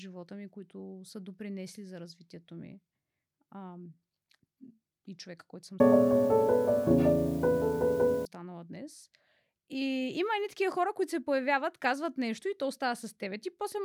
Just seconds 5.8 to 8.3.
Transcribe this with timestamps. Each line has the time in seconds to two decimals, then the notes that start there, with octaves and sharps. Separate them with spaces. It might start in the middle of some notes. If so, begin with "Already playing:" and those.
Already playing: B2 G#3 B3 A4 C#5 D5
5.92 D5
6.11 C#5
6.30 A4
6.49 B4
6.67 D5
6.87 E2 C#3 E3 C#5
7.05 D5
7.43 B4
7.62 A4
7.81 B4
8.00 B4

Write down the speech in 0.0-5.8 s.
живота ми, които са допринесли за развитието ми. А, и човека, който съм